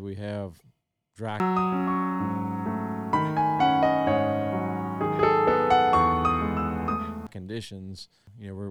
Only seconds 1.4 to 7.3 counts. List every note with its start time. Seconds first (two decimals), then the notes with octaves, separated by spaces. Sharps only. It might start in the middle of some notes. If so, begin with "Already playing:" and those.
Already playing: F#3 E6
1.57 D#6
1.72 C#4
1.87 C#6
2.20 G#2
2.66 A3
3.13 D#3 B5
3.37 G#5
3.59 C#4 F#5
3.83 D#5
4.07 G#2 C#5
4.53 F#3
5.00 D#3 G#4
5.19 G#4
5.23 A4
5.47 B3 A4
5.70 F#5
5.93 E2 C#6
6.25 D#6
6.41 G#3
6.57 E6
6.88 A3 D#6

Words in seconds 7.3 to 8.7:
conditions. You know, we're,